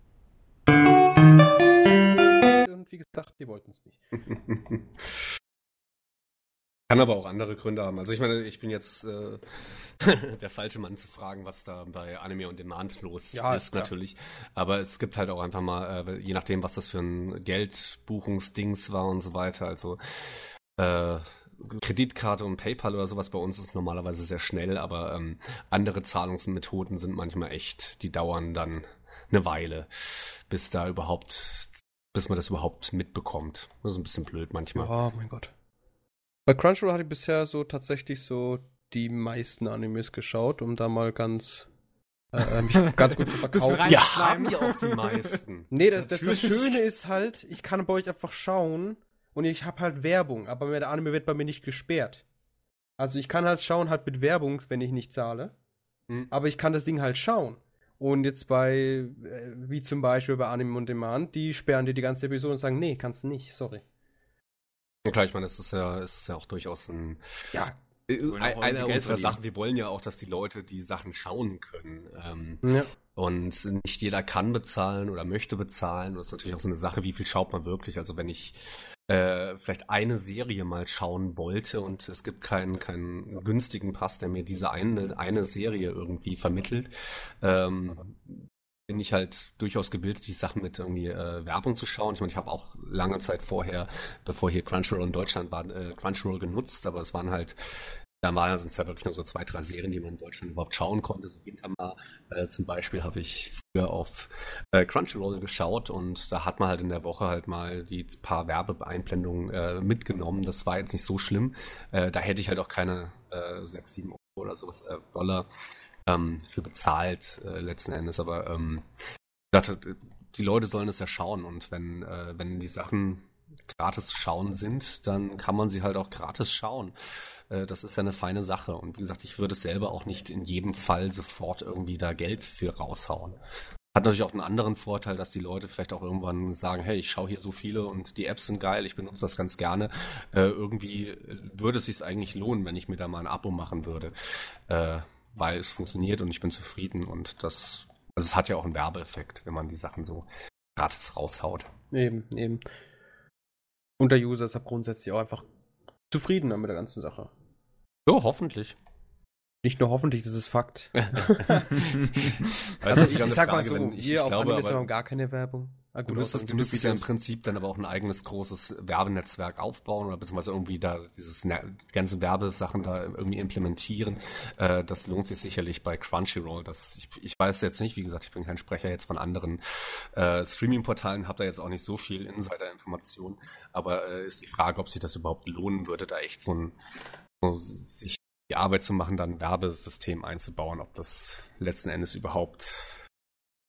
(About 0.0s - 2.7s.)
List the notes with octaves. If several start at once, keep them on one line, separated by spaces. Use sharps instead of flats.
D3
F#4
D#3
D5
F4
G3
F4
B3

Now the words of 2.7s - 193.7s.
Und wie gesagt, die wollten es nicht. Kann aber auch andere Gründe haben. Also ich meine, ich bin jetzt äh, der falsche Mann zu fragen, was da bei Anime und Demand los ja, ist, klar. natürlich. Aber es gibt halt auch einfach mal, äh, je nachdem, was das für ein Geldbuchungsdings war und so weiter. Also äh, Kreditkarte und PayPal oder sowas bei uns ist normalerweise sehr schnell, aber ähm, andere Zahlungsmethoden sind manchmal echt, die dauern dann eine Weile, bis da überhaupt, bis man das überhaupt mitbekommt. Das ist ein bisschen blöd manchmal. Oh mein Gott. Bei Crunchyroll hatte ich bisher so tatsächlich so die meisten Animes geschaut, um da mal ganz äh, mich ganz gut zu verkaufen. Ja, haben ja auch die meisten. Nee, das, das, das Schöne ist halt, ich kann bei euch einfach schauen und ich habe halt Werbung, aber der Anime wird bei mir nicht gesperrt. Also ich kann halt schauen, halt mit Werbung, wenn ich nicht zahle. Hm. Aber ich kann das Ding halt schauen. Und jetzt bei, äh, wie zum Beispiel bei Anime on Demand, die sperren dir die ganze Episode und sagen, nee, kannst du nicht, sorry. Ja, klar, ich meine, das ist ja, ist ja auch durchaus ein. Ja. Äh, eine unserer Sachen, wir wollen ja auch, dass die Leute die Sachen schauen können. Ähm, ja. Und nicht jeder kann bezahlen oder möchte bezahlen. Und das ist natürlich auch so eine Sache, wie viel schaut man wirklich. Also wenn ich äh, vielleicht eine Serie mal schauen wollte und es gibt keinen, keinen günstigen Pass, der mir diese eine, eine Serie irgendwie vermittelt, ähm, bin ich halt durchaus gebildet, die Sachen mit irgendwie äh, Werbung zu schauen. Ich meine, ich habe auch lange Zeit vorher, bevor hier Crunchyroll in Deutschland war, äh, Crunchyroll genutzt, aber es waren halt Damals sind es ja wirklich nur so zwei, drei Serien, die man in Deutschland überhaupt schauen konnte. So Gintama äh, zum Beispiel habe ich früher auf äh, Crunchyroll geschaut und da hat man halt in der Woche halt mal die paar Werbeeinblendungen äh, mitgenommen. Das war jetzt nicht so schlimm. Äh, da hätte ich halt auch keine äh, 6, 7 Euro oder sowas äh, Dollar ähm, für bezahlt äh, letzten Endes. Aber ähm, dachte, die Leute sollen es ja schauen und wenn, äh, wenn die Sachen gratis schauen sind, dann kann man sie halt auch gratis schauen. Äh, das ist ja eine feine Sache. Und wie gesagt, ich würde es selber auch nicht in jedem Fall sofort irgendwie da Geld für raushauen. Hat natürlich auch einen anderen Vorteil, dass die Leute vielleicht auch irgendwann sagen, hey, ich schaue hier so viele und die Apps sind geil, ich benutze das ganz gerne. Äh, irgendwie würde es sich eigentlich lohnen, wenn ich mir da mal ein Abo machen würde. Äh, weil es funktioniert und ich bin zufrieden und das, also es hat ja auch einen Werbeeffekt, wenn man die Sachen so gratis raushaut. Eben, eben. Und der User ist ja grundsätzlich auch einfach zufriedener mit der ganzen Sache. Ja, hoffentlich. Nicht nur hoffentlich, das ist Fakt. also ich, ich sag mal so, ich, hier ich auf glaube, Anime gar keine Werbung. Ah, gut, du müsstest, du müsstest ja im Prinzip dann aber auch ein eigenes großes Werbenetzwerk aufbauen oder beziehungsweise irgendwie da dieses die ganzen Werbesachen da irgendwie implementieren. Äh, das lohnt sich sicherlich bei Crunchyroll. Das, ich, ich weiß jetzt nicht, wie gesagt, ich bin kein Sprecher jetzt von anderen äh, Streaming-Portalen, habe da jetzt auch nicht so viel Insider-Informationen, aber äh, ist die Frage, ob sich das überhaupt lohnen würde, da echt so ein so sich die Arbeit zu machen, dann ein Werbesystem einzubauen, ob das letzten Endes überhaupt